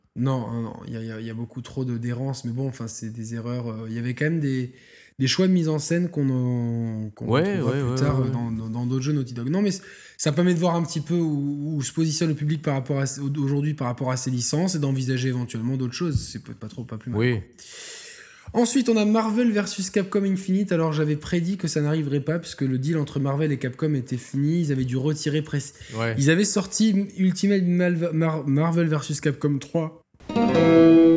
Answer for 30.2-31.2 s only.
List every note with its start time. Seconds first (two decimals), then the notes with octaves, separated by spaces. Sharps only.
30.29 D#4
30.36 A#3
30.42 D#4
30.48 C3
30.55 E3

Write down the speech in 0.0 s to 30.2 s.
Non, non, il y a, y y beaucoup trop de d'errance, mais bon, enfin, c'est des erreurs. euh, Il y avait quand même des, des choix de mise en scène qu'on qu'on Ouais, ouais, plus ouais, tard dans d'autres jeux Naughty Dog. Non, mais ça permet de voir un petit peu où, où se positionne le public par rapport aujourd'hui par rapport à ses licences et d'envisager éventuellement d'autres choses. C'est peut-être pas trop, pas plus mal. Oui. Ensuite, on a Marvel versus Capcom Infinite. Alors, j'avais prédit que ça n'arriverait pas puisque le deal entre Marvel et Capcom était fini. Ils avaient dû retirer. Ouais. Ils avaient sorti Ultimate Mar- Marvel vs Capcom 3